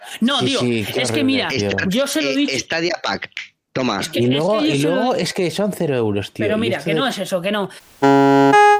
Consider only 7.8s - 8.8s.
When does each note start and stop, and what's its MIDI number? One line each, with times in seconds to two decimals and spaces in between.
8.03 8.48 49
8.52 8.75 68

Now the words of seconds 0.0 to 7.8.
No, Sí, tío, sí, es que mira, tío. yo se lo he Eh, dicho. Stadia Pack. Toma. Es que- Y luego, yo y se lo- luego es que son 0 euros, tío. Pero y mira, que de- no es eso, que no.